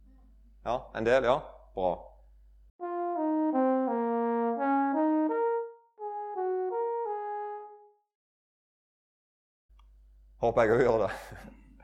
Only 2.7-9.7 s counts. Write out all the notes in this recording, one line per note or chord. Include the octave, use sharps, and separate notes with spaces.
F4
D#4
C4
A#3
C#4
D#4
A#4
G#4
F#4
A#4
G#4